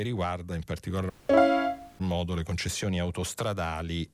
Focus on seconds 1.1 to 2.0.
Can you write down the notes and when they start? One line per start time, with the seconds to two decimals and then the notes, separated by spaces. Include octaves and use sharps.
1.29 C#4
1.33 E4
1.37 F5